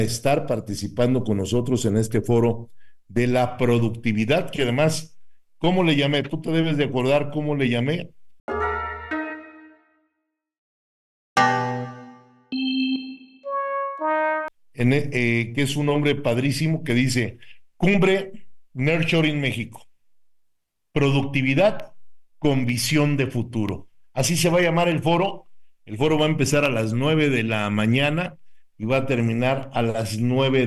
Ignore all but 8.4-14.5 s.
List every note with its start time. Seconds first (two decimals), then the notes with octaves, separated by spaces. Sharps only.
8.48 D#2 A#3 G#4 F5
8.60 A4 A#4 F5
9.11 D#4 D#5
11.37 B2 G4
12.52 C4
13.46 C#5
14.00 D#4